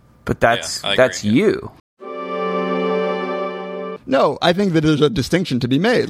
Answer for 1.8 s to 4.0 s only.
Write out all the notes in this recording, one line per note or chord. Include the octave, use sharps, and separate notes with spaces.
F#3 C4 G4 A4 D5